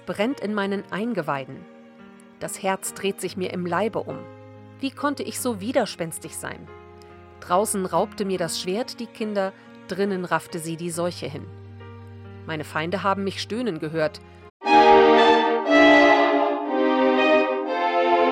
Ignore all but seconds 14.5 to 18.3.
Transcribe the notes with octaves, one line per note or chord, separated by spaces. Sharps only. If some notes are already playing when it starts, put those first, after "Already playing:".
A#3 D#4 G4 G#5
A5
D4 F4 G#4 E5
C4 D#4 G4
D#5
C4 F4 A4 C5